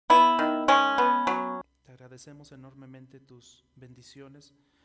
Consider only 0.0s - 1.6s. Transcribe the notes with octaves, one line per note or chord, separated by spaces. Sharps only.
B3 E4
D#3
G#3 C#4
B3
F#3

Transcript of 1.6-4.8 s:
te agradecemos enormemente tus bendiciones,